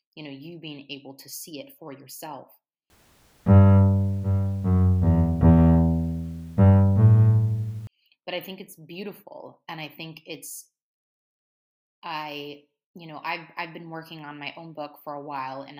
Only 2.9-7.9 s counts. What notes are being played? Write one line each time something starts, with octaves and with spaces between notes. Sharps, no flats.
G2
G2
F#2
E2
E2
G2
A2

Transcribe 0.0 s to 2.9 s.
you know, you being able to see it for yourself.